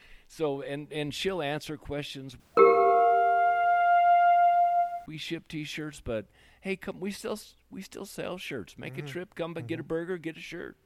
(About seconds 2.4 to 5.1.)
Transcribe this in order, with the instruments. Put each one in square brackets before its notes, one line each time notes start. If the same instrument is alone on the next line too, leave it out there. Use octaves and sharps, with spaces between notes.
[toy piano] G4 A#4 [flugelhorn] F5